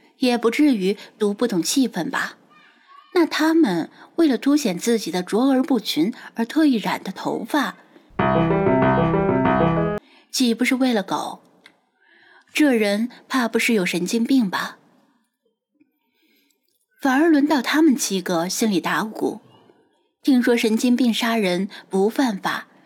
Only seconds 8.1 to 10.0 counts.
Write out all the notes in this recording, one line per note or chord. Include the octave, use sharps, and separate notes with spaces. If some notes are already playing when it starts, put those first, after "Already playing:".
C2
E3
G3
C3
C2
E3
G3
C3
C2
E3
G#3